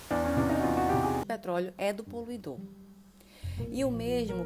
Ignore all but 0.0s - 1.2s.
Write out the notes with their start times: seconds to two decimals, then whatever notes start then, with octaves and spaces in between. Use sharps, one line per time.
0.11 E2 D4
0.24 C#4
0.37 C3 E3 D4
0.50 D#4
0.59 F#4
0.63 E2 F4
0.77 F#4
0.89 C3 E3 G4
1.03 G#4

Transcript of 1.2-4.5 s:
petróleo é do poluidor. E o mesmo